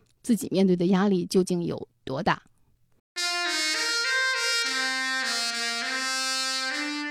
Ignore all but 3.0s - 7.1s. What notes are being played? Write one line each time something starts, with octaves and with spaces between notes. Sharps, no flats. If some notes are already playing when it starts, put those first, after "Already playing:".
F4
D#4
A#4
C5
A#4
C4
A#3
A#3
C4
D4